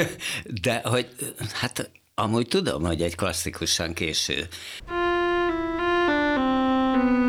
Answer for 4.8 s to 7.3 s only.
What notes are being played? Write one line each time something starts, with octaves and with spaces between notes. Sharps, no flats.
F4
E4
F4
D4
C4
B3